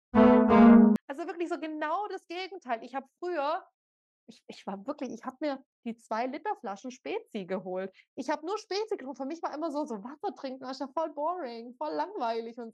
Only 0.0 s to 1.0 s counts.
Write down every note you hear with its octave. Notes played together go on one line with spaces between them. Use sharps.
A3 B3
G#3 A#3